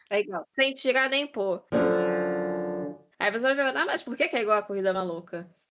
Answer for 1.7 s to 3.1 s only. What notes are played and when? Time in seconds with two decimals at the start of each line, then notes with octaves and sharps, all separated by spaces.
1.72 F#2 B2 D3 F3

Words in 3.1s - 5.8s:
Aí você vai perguntar, ah, mas por que é igual a corrida maluca?